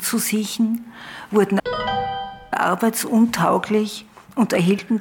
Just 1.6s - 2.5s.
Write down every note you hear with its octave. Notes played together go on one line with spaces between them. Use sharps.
B4
D#5
B5
G5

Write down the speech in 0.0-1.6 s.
zu siechen, wurden